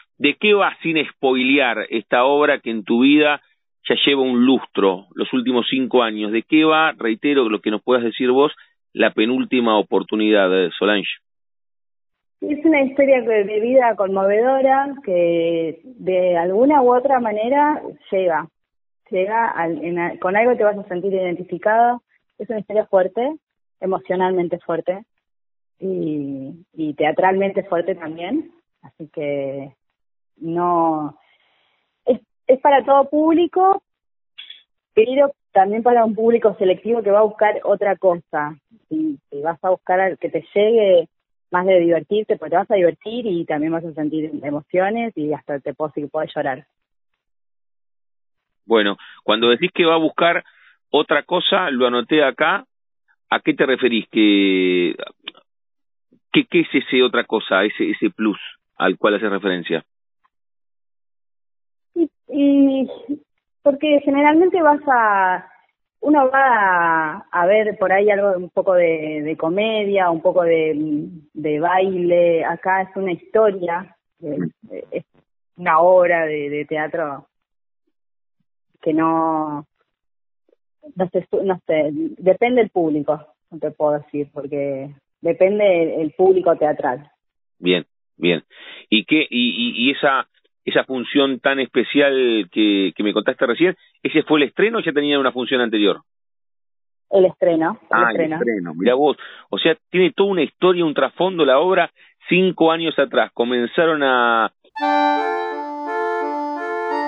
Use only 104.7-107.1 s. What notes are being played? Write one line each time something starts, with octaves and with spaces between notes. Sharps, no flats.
A5
D4 G5
F4 A4
D4
F4 A4
D4
F4 A4
D4 A#5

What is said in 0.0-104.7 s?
¿De qué va sin spoilear esta obra que en tu vida ya lleva un lustro, los últimos cinco años? ¿De qué va, reitero, lo que nos puedas decir vos, la penúltima oportunidad, de Solange? Es una historia de vida conmovedora que de alguna u otra manera llega, llega con algo te vas a sentir identificado. Es una historia fuerte, emocionalmente fuerte, y, teatralmente fuerte también, así que no es, para todo público, pero también para un público selectivo que va a buscar otra cosa. Si, vas a buscar que te llegue más de divertirte, porque te vas a divertir y también vas a sentir emociones y hasta te que puedes llorar. Bueno, cuando decís que va a buscar otra cosa, lo anoté acá, ¿a qué te referís? ¿Qué, qué, qué es ese otra cosa, ese, ese plus al cual hace referencia? Y, y porque generalmente vas a, uno va a, ver por ahí algo un poco de, comedia, un poco de, baile, acá es una historia, es una obra de, teatro que no, no sé, no sé, depende del público, no te puedo decir, porque depende el, público teatral. Bien, bien. ¿Y qué, y, y, esa, esa función tan especial que, que me contaste recién, ese fue el estreno o ya tenía una función anterior? El estreno. El ah, estreno. el estreno. Mira vos, o sea, tiene toda una historia, un trasfondo la obra. Cinco años atrás comenzaron a,